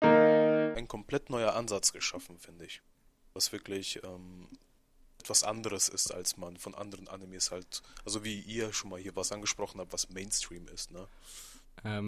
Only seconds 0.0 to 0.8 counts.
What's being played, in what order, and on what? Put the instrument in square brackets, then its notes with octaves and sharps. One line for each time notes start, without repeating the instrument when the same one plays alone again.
[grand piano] D#3 A#3 D#4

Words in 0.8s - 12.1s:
ein komplett neuer Ansatz geschaffen, finde ich. Was wirklich ähm, etwas anderes ist, als man von anderen Animes halt, also wie ihr schon mal hier was angesprochen habt, was Mainstream ist, ne? Ähm,